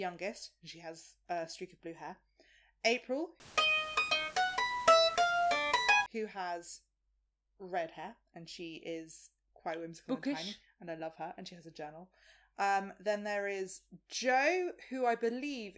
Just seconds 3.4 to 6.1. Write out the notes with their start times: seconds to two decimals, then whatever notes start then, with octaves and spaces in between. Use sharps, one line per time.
3.58 D#5
3.97 D#6
4.11 D#4
4.36 F#5
4.58 B5
4.88 E5
5.18 F5
5.51 D4
5.74 B5
5.89 G#5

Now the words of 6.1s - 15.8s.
who has red hair, and she is quite whimsical and tiny, and I love her, and she has a journal. Um, then there is Jo, who I believe